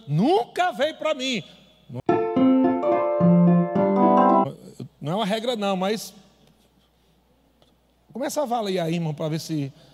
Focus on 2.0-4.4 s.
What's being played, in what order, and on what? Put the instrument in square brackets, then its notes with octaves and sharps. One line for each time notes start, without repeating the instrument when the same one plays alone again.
[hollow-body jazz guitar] F4 [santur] A4
[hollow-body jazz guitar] C4
F4
[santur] D5
[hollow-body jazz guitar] F4 [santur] C5
[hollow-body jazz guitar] F3
F4
[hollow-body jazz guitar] G3 [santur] D4
[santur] B3
[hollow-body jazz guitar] E4
[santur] C4
E4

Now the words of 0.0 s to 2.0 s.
Nunca veio para mim.